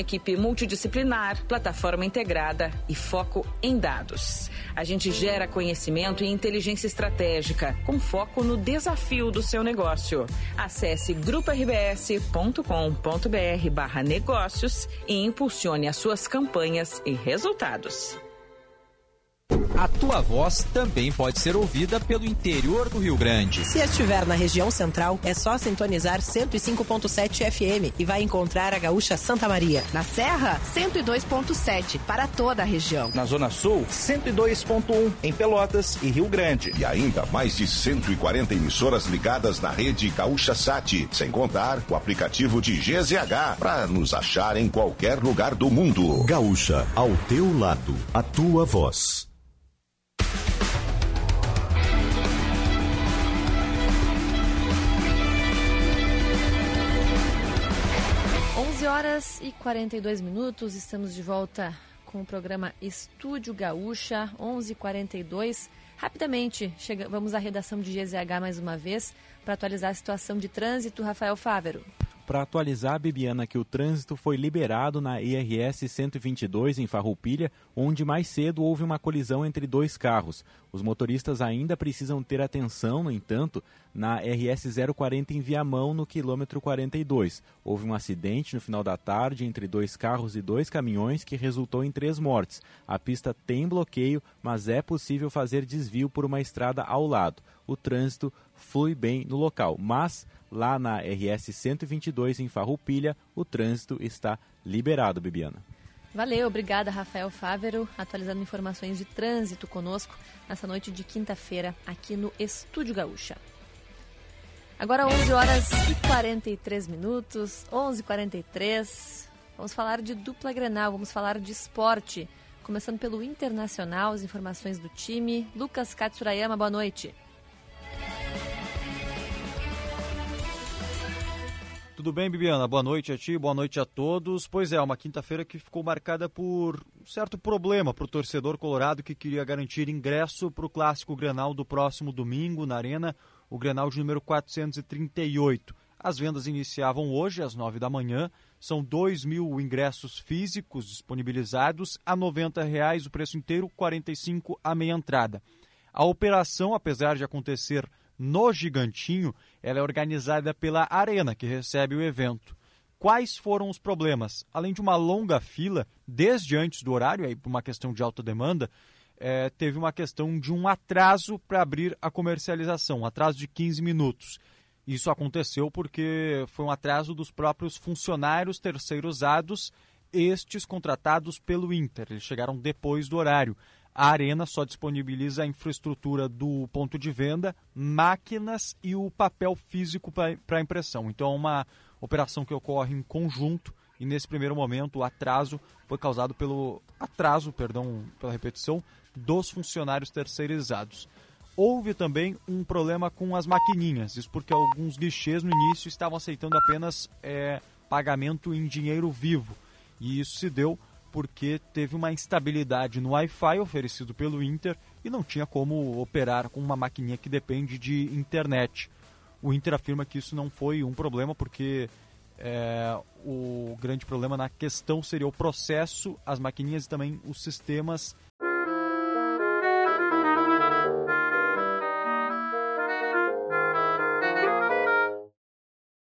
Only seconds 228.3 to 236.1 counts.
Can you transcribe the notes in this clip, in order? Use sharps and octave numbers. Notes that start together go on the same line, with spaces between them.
C#2 F4
F3 E4
F3
A#3
G#3 F4
G#3 F#4
D#2 E4
F4
D#2 E4
D#4
D#2 E4
E4
D3 E4
E4
D#2
D#2 F4
G2 F4
G3 E4
G3 D#4
A#3 D#4
A#3 E4
A#3
D#4 F4
F#4
A#3 F#4
F4
G#2
D#3 F4
G#2 E4
D#3 F4
F3 F#4
F#4
G4
A#3 G#4
A#4
G#2 B4
A#4